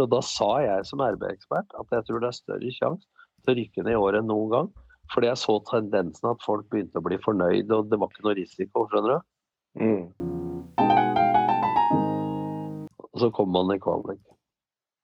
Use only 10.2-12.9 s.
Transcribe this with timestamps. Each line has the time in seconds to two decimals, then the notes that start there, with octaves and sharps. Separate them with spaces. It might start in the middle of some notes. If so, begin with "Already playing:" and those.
Already playing: E2 C#3 F3
10.78 B2 G#3 B3 D#4 G5 A5
10.90 G5
10.97 F#5 G#5
11.16 F5 G5
11.34 F#5 G#5
11.48 G5 A5
11.63 A5 B5
11.76 G#5 A#5
11.90 G#2 D#3 G#3 C4 D#4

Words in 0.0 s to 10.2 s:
Og da sa jeg som RB-ekspert at jeg tror det er større sjanse til å rykke ned i år enn noen gang. Fordi jeg så tendensen at folk begynte å bli fornøyd, og det var ikke noe risiko, skjønner du. Mm.